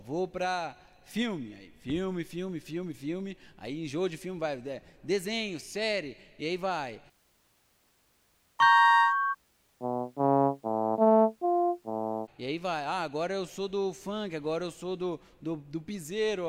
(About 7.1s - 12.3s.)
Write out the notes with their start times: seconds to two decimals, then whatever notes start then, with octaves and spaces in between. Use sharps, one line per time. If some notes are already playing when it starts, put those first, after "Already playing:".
8.60 A#5 C#6 G6
9.81 B2
10.17 C#3
10.64 A2
10.97 A3
11.42 F4
11.86 A2